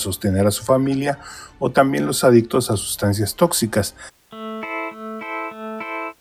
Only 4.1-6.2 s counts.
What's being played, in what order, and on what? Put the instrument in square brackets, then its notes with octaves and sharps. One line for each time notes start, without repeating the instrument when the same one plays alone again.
[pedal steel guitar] A3
E4 A4 C5
A3
E4 A4 C5
A3
E4 A4 C5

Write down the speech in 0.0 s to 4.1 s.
sostener a su familia, o también los adictos a sustancias tóxicas,